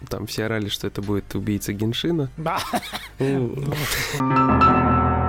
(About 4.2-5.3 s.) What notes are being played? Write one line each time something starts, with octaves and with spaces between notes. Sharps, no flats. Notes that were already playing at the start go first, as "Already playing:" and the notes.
Already playing: C3 D6
C3
E6
E1
E6
E2
E1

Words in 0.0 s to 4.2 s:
Там все орали, что это будет убийца Геншина. Ну,